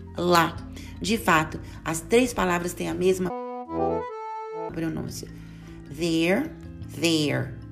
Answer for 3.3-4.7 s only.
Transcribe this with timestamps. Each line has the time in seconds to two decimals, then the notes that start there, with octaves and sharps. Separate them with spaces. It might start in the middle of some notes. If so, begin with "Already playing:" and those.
Already playing: B3
3.67 E2 E3 E4
3.78 G4
3.89 A4
3.99 B4
4.10 A4
4.53 E3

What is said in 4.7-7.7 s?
pronúncia. There, there,